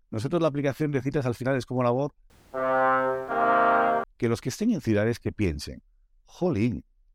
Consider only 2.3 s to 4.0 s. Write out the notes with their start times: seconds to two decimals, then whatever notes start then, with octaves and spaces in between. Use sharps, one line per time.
2.54 C3
3.28 C3 D#3 A#3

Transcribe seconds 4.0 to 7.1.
que los que estén en ciudades que piensen, jolín,